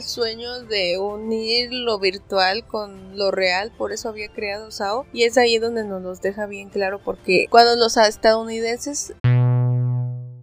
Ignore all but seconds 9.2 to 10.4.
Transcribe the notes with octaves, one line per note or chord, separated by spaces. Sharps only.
B2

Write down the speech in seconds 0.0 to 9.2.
sueño de unir lo virtual con lo real, por eso había creado SAO y es ahí donde nos los deja bien claro porque cuando los estadounidenses